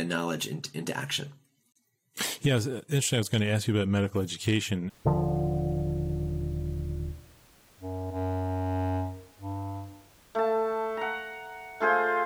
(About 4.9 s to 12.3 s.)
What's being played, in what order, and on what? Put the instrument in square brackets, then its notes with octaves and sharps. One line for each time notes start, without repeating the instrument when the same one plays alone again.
[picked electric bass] D#1 D3 F3
[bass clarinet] F#2
F#2
G2
[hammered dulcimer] A3 A5
F#5 A#5
A3 F4 G#4 C5